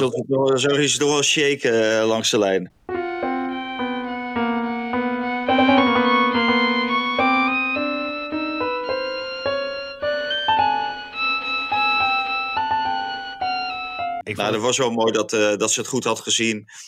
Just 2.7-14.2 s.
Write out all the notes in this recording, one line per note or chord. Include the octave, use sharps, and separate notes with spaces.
F#4
F4 F#5
C4
G5
B3
F#5
A#3
F#5
B3
F#5
C4 G5
C4
C#4
B3 C#6
A#3
B3
C#6
A#3 C6
B3
C#6
C4 D6
D#6
D4 E6
D#4 E6
B4
C5 F6
C#5
D5 F#6
G6
A5
G#5 F#6
E6
E6
G#5 E6
G5
E6
A5 F#6
A5
G5
F#5 F6
E6
F5